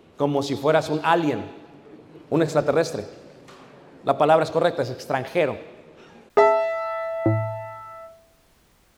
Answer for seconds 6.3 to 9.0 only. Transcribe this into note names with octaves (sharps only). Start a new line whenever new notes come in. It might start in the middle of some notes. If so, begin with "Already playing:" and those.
G#4 E5 A5
A2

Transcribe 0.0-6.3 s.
como si fueras un alien, un extraterrestre. La palabra es correcta, es extranjero.